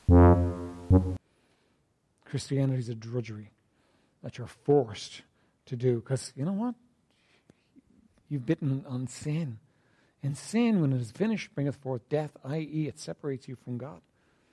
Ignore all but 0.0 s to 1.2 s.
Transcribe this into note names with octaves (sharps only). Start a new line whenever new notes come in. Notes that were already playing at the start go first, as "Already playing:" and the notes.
F2
F#2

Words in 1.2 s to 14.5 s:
Christianity is a drudgery that you're forced to do. Because you know what? You've bitten on sin. And sin, when it is finished, bringeth forth death, i.e., it separates you from God.